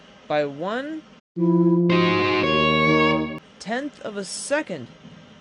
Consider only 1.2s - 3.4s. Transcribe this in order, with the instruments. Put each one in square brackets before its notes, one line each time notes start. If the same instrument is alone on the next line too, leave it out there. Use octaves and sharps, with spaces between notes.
[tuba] F3 [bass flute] E4
[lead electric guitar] D#4 C5 [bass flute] F#4
[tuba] D#2 [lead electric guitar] C#5
[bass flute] D#3